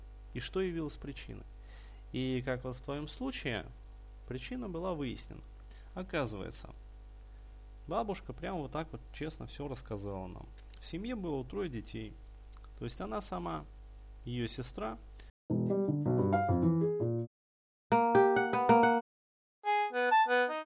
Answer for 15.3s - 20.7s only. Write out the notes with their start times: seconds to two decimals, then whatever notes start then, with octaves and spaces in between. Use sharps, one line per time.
15.50 E1
15.70 G3
15.88 D3
16.06 B1
16.18 G2
16.33 F5
16.48 F2
16.62 E3
16.81 G#4
17.00 A#2
17.92 A#3
18.15 G4
18.36 F#5
18.53 B3
18.69 A#3
18.83 F#5
19.66 G#4
19.93 B3
20.12 A5
20.28 B3
20.49 D#4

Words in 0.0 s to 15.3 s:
и что явилось причиной. И как вот в твоем случае, причина была выяснена. Оказывается, бабушка прямо вот так вот честно все рассказала нам. В семье было трое детей. То есть она сама, ее сестра